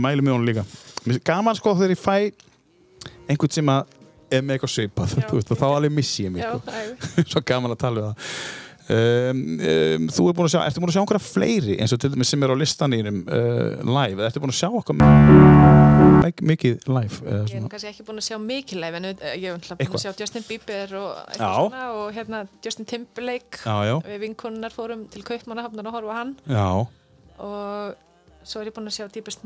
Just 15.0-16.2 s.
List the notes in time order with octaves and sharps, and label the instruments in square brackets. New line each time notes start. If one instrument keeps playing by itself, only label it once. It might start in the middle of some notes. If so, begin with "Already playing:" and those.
Already playing: [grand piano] D2
D3 F#3
D2
D3 F#3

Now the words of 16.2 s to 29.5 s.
mikið live eða ég er nú kannski ekki búin að sjá mikið live en ég náttúrulega búin að sjá Justin Bieber og svona og hérna Justin Timberlake. Já, já, við vinkonunnar fórum til Kaupmannahafnar að horfa hann. Já, og svo er ég búin að sjá Deepest